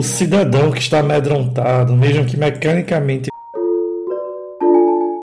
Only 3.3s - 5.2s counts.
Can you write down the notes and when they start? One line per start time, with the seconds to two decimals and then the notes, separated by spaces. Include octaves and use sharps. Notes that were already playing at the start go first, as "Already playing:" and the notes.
Already playing: A#5
3.54 F4 A4 C#5
4.07 F#4 B4 D5
4.61 D4 F4 A4 D5 A5
4.74 G#5
4.88 A5
5.01 G#5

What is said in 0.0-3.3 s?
cidadão que está amedrontado, mesmo que mecanicamente